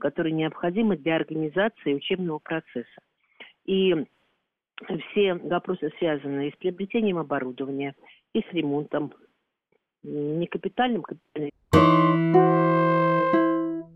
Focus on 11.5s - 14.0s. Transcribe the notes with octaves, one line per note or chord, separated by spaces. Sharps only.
E3 D#4 C#5 C6
F#4 C5
E4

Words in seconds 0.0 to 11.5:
которые необходимы для организации учебного процесса. И все вопросы, связанные с приобретением оборудования и с ремонтом, не капитальным, капитальный